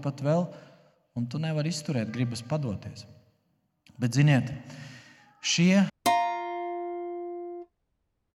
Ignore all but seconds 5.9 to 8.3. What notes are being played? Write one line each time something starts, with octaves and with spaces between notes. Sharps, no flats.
F4 A#5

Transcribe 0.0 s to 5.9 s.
pat vēl, un tu nevari izturēt, gribas padoties. Bet, ziniet, šie